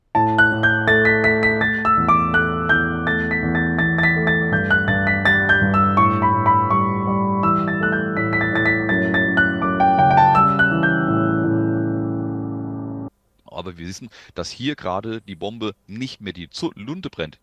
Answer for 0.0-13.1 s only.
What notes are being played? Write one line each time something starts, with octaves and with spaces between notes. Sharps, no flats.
A2 A5
F#6
A2
G6
A3 A6
B6
A3 B6
B6
A3 A6
E6
E2
D6
A3 F#6
E2 G6
A3 A6
B6
E2
A6
E2 A6
A6
B6
A3
A6
G2 G6
F#6
G2 A6
B6
G3 A6
G6
G2
E6
A2 C#6
B5
A2
B5
G3 C#6
G3
E3 E6
A6
A3 F#6
G6
A2 B6
B6
A6
A2 A6
B6
F#2 A6
A6
F#2
F#6
F#2 D6
G5
C#3 G5
G5
A5
G3 E6
F#6
E3
G6
A2
A2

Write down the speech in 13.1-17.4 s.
Aber wir wissen, dass hier gerade die Bombe nicht mehr die Lunte brennt.